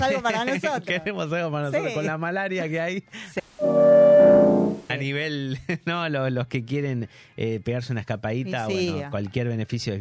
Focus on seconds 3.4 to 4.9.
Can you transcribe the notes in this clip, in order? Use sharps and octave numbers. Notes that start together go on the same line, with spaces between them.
D#3 F#3 A#3 C#4 D5
F#2 D3 F3 G#3 C4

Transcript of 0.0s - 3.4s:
algo para nosotros. Queremos algo para nosotros. Sí. Con la malaria que hay Sí.